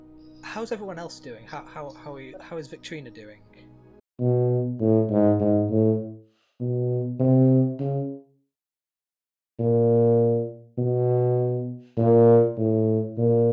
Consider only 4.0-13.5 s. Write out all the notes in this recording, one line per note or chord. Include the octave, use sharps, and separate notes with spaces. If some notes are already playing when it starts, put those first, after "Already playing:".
B2
A2
G#2
G#2
A2
B2
C3
C#3
A#2
B2
A#2
A2
A#2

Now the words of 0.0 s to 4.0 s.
how's everyone else doing? How how how are you, how is Victrina doing?